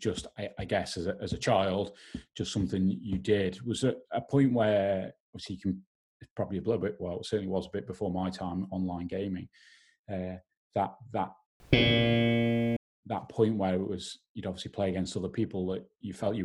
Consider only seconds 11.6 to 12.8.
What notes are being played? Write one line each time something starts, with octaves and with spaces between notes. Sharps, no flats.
A#2